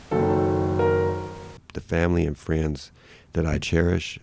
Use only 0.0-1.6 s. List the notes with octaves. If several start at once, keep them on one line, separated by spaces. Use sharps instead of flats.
F#1 F#2 D#3 F#3 A4
A#4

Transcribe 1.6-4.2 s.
the family and friends that I cherish.